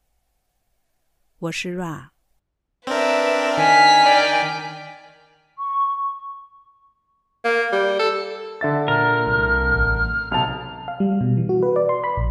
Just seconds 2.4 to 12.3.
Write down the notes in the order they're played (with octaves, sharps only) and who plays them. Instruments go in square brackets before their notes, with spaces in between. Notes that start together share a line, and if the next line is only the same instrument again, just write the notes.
[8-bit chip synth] C4 A#4 [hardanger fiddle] D4 [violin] B4 E5
[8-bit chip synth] D#3 [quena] G#5 [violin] F6 B6
[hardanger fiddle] D5 G5
[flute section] C#6
[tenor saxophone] A#3
G3
A4
[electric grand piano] D3 E5 A6
[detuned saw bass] A#2 [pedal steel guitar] A#4 [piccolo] F6
[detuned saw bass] C2
A1
[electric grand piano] B1 A5 [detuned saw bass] C3 [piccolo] F7
[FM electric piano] F5
G3
B2
E3
F#4
B4
D5
C6
B5
A#1